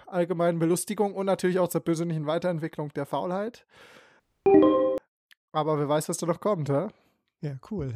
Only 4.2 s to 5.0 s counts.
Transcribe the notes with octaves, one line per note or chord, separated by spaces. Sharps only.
G4
D#4
C5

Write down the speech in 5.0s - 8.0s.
Aber wer weiß, was da noch kommt, hä? Ja, cool.